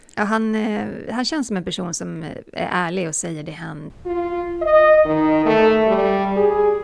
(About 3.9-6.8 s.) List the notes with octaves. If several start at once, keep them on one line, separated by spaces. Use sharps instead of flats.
F4
D#5
D#3
A3
G3
G#4